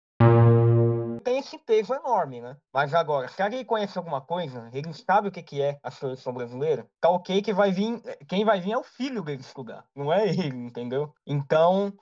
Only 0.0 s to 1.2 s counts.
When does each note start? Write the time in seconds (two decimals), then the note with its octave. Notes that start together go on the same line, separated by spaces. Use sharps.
0.20 A#2